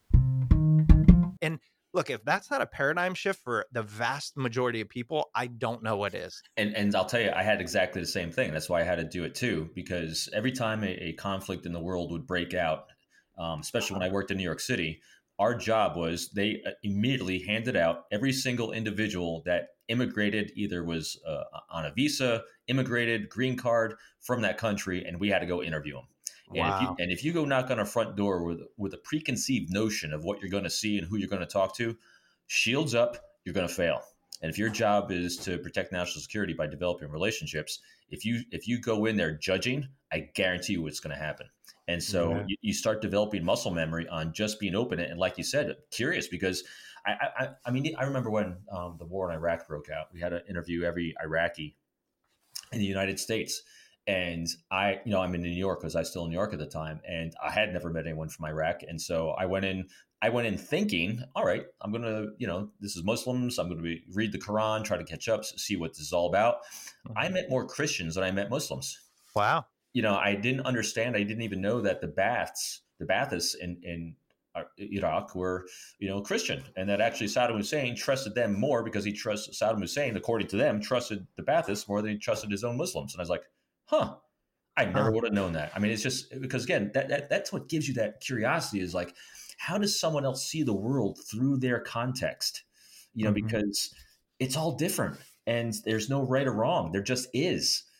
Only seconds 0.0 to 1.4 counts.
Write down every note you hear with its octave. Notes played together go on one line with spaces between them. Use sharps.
C3
D#3
D#3
F3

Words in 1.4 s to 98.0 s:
And look, if that's not a paradigm shift for the vast majority of people, I don't know what is. And and I'll tell you, I had exactly the same thing. That's why I had to do it too, because every time a, a conflict in the world would break out, um, especially when I worked in New York City, our job was they uh, immediately handed out every single individual that immigrated, either was uh, on a visa, immigrated, green card from that country, and we had to go interview them. Wow. And, if you, and if you go knock on a front door with with a preconceived notion of what you're going to see and who you're going to talk to, shields up, you're going to fail. And if your job is to protect national security by developing relationships, if you if you go in there judging, I guarantee you what's going to happen. And so yeah. you, you, start developing muscle memory on just being open and, like you said, curious. Because I I, I mean I remember when um, the war in Iraq broke out, we had to interview every Iraqi in the United States. And I, you know, I'm in New York because I was still in New York at the time, and I had never met anyone from Iraq. And so I went in I went in thinking, all right, I'm going to, you know, this is Muslims. I'm going to read the Quran, try to catch up, see what this is all about. Mm-hmm. I met more Christians than I met Muslims. Wow. You know, I didn't understand. I didn't even know that the Baaths, the Baathists in, in uh, Iraq were, you know, Christian, and that actually Saddam Hussein trusted them more because he trusted Saddam Hussein, according to them, trusted the Baathists more than he trusted his own Muslims. And I was like, huh, I never would have known that. I mean, it's just because again, that, that that's what gives you that curiosity is like, how does someone else see the world through their context? You know, mm-hmm. because it's all different and there's no right or wrong. There just is.